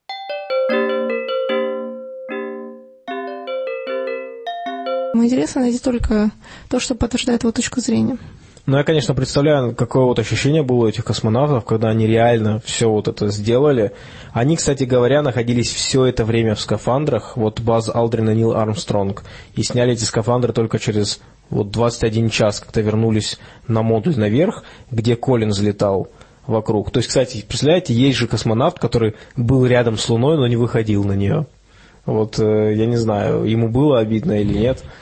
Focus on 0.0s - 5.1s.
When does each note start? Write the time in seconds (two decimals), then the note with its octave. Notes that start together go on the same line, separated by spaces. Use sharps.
0.09 G5
0.30 D5
0.50 C5
0.69 A#3 D4 G4 D5
0.89 C5
1.10 A#4
1.29 C5
1.49 A#3 D4 G4 C5
2.29 A#3 D4 G4
3.08 C4 G4 F5
3.27 D5
3.47 C5
3.67 A#4
3.87 C4 G4 C5
4.07 A#4
4.47 F5
4.66 C4 G4 F5
4.86 C5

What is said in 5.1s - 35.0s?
Ему интересно найти только то, что подтверждает его точку зрения. Ну, я, конечно, представляю, какое вот ощущение было у этих космонавтов, когда они реально все вот это сделали. Они, кстати говоря, находились все это время в скафандрах, вот Баз Алдрин и Нил Армстронг, и сняли эти скафандры только через вот 21 час, когда вернулись на модуль наверх, где Колин взлетал. вокруг. То есть, кстати, представляете, есть же космонавт, который был рядом с Луной, но не выходил на нее. Вот, э, я не знаю, ему было обидно или нет.